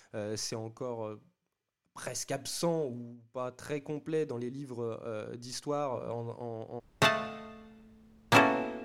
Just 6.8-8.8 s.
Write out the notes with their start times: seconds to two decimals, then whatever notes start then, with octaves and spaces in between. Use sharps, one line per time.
7.02 A3 D#5 F5 F#5 A5
8.32 A#3 B3 C#4 E4 F#4 A4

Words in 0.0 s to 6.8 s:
Euh, c'est encore presque absent ou pas très complet dans les livres euh, d'histoire